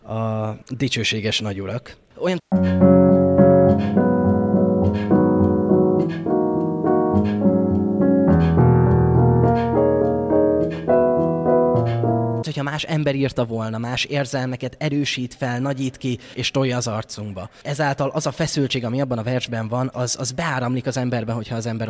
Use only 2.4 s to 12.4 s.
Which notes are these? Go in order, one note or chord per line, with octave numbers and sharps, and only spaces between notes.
F#2
C#3 F#3 C#4
F#2
C#3 F#3 C#4
G#2
F#3 B3
G#2
F#3 B3
G#2
D#3 F#3 B3 F#4
G#2
D#3 F#3 B3 F#4
E3
A#3 D#4 F#4
E3
A#3 D#4 F#4
G#2
F#3 C#4
G#2
F#3 C#4
E2
B2 A#3
E2
B2 A#3
A#3
D#4 G#4 C#5
A#3
D#4 G#4 C#5
E3
B3 F#4 B4 E5
E3
B3 F#4 B4 E5
A#2
A#3 E4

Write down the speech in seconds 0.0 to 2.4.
a Dicsőséges nagyurak. Olyan,